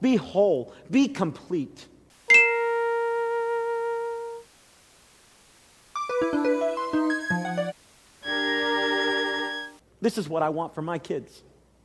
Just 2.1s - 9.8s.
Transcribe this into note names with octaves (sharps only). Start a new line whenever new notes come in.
A#4 C7 E7
D6
B4
E4
D4
B4
E5
C6
D#4
G#6
F3
F#5
D5
D4 G4 A#4 G#6